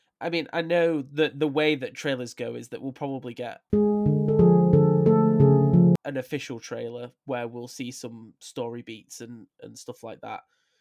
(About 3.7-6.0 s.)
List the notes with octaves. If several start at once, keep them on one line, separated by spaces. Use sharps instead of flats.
G#3 G#4
D3
A4
F3 G#4
D3 A4
A3 A4
C#3 G#4
F3